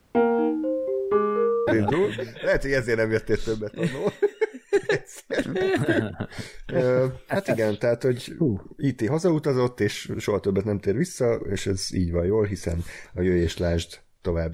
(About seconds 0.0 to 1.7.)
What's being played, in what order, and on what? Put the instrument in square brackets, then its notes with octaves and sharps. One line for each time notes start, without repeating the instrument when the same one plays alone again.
[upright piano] A#3 [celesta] G5
[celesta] D#4
C5
G4
[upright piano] G#3 [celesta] D6
[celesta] A#4